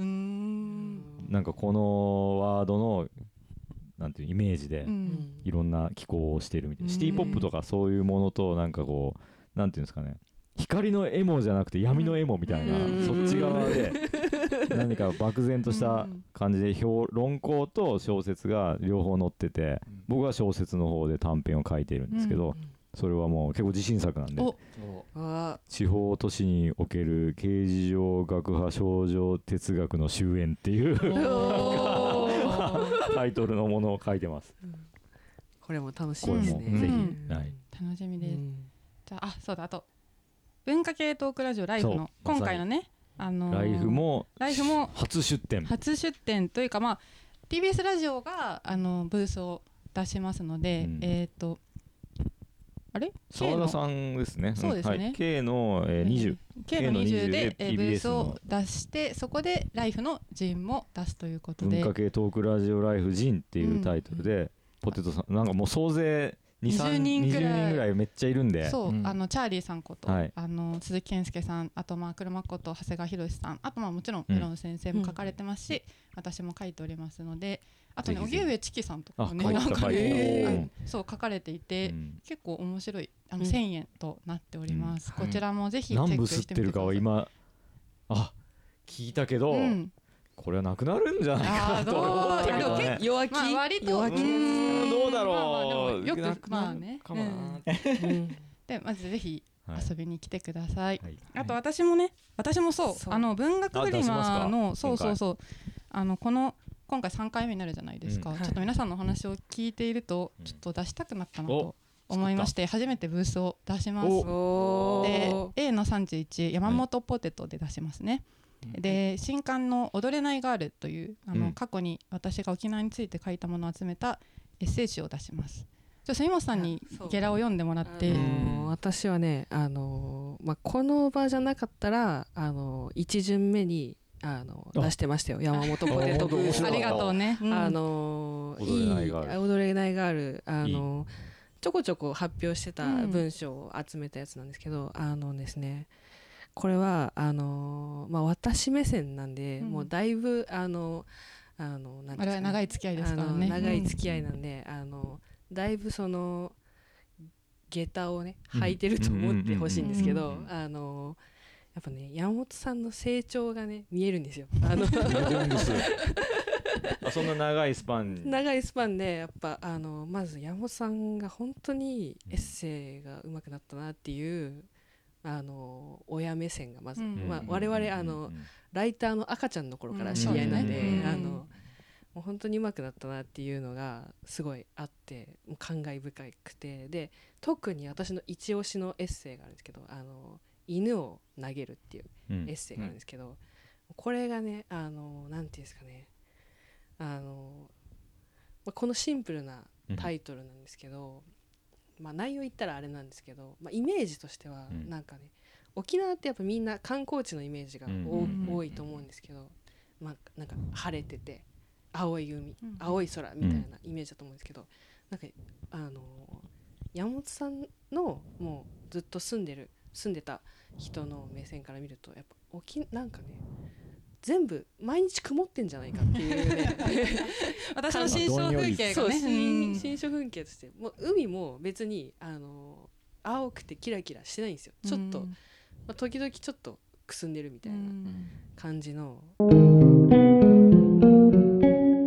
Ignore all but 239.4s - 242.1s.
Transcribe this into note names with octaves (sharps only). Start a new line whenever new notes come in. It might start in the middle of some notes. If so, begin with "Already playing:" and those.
Already playing: G#3
D#3
C3
B3
G#3
F3
A#3
F#3
C#4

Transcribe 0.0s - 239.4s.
うーんなんかこのワードのなんていうイメージでうん。いろんな機構をしてるみたいな、うん。シティポップとかそういうものとなんかこうなんていうんですかね。光のエモじゃなくて闇のエモみたいな、うん。そっち側で何か漠然とした感じで評論考と小説が両方載ってて僕は小説の方で短編を書いているんですけど、それはもう結構自信作なんで。地方都市における刑事上学派少女哲学の終焉っていうタイトルのものを書いてます。これも楽しこれみですね。もぜひ、うん。はい、楽しみです、うん。じゃああそうだ。あと文化系トークラジオライフの今回のねあのーライフもライフも初出展初出展というかまあ TBS ラジオがあのブースを 出しますので、うん。えっ、とあれ？澤田さんですね。そうですね。はい、K の、えー、20。K の K の20 20で TBS をの出してそこでライフの陣も出すということで。文化系トークラジオライフジンっていうタイトルで、ポテトさんなんかもう総勢2 20 3人くらい。20人ぐらいめっちゃいるんで。そう、うん。あのチャーリーさんこと、はい。あの鈴木健介さんあとまあ車こと長谷川博さんあとまあもちろんメロン先生も書かれてますし、私も書いておりますのであとね荻上チキさんとかもねなんかねそう書かれていて、うん。結構面白いあのうん。1000円となっております、うん。こちらもぜひチェッ何部クしてみてください。吸ってるかは今あ聞いたけど、うん、これはなくなるんじゃないかなと思ったけどね弱気、まあ割と弱気？どうだろう。まあまあでもよくまあね。かもなうん。でまずぜひはい。遊びに来てください、はい。あと私もね私もそう。そう。あの文学フリマのそうそう今回。そうあのこの 今回3回目になるじゃないですか、うん。ちょっと皆さんのお話を聞いていると、うんちょっと出したくなったなと思いまして初めてブースを出します。お。でー A の31山本ポテトで出しますね、で新刊の「踊れないガール」というあの、うん。過去に私が沖縄について書いたものを集めたエッセイ集を出します。じゃあ住本さんにゲラを読んでもらって、あのー私はね、あのーまあ、この場じゃなかったら、あのー一巡目に、あの出してましたよ。山本ポテトブースありがとうね、うん。あのー踊れないガール。いい踊れないガール。あのーちょこちょこ発表してた文章を集めたやつなんですけど、あのですねこれはあのーまあ私目線なんで、うん。もうだいぶあのあのなんですかね。あれは長い付き合いですからね。あの長い付き合いなんで、あのだいぶその下駄をねうん。履いてると思ってほしいんですけど、うんあのやっぱね山本さんの成長がね見えるんですよ。あのあそんな長いスパン。に長いスパンでやっぱあのまず山本さんが本当にエッセイが上手くなったなっていうあの親目線がまず、うん。まあ、我々あのライターの赤ちゃんの頃から知り合いなんで、うん。あのもう本当に上手くなったなっていうのがすごいあってもう感慨深くて。で特に私の一押しのエッセイがあるんですけど「あの犬を投げる」っていううん。エッセイがあるんですけど、これがねあのなんていうんですかね。あの、まあ、このシンプルなタイトルなんですけど、まあ、内容言ったらあれなんですけど、まあ、イメージとしてはうん。なんかね、沖縄ってやっぱみんな観光地のイメージが多,、うん多いと思うんですけど、まあ、なんか晴れてて青い海、うん青い空みたいなイメージだと思うんですけど、なんかあの山本さんのもうずっと住んでる住んでた人の目線から見るとやっぱ沖なんかね全部毎日曇ってんじゃないかっていうね。私の新象風景がね。うん。新新象風景としてもう海も別にあの青くてキラキラしてないんですよ。ちょっと、うんまあ、時々ちょっとくすんでるみたいな感じの